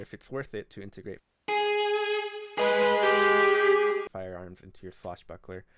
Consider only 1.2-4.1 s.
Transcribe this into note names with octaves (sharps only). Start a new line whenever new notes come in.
G#4
G#4 B4 D#5
G4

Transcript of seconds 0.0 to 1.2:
if it's worth it to integrate